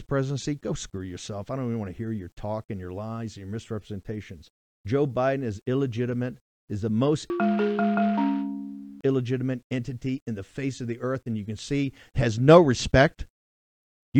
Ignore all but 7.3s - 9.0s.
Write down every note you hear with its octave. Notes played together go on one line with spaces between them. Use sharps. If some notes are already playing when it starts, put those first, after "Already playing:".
Already playing: F4
G#3
G#4
G#3
G#3
C#4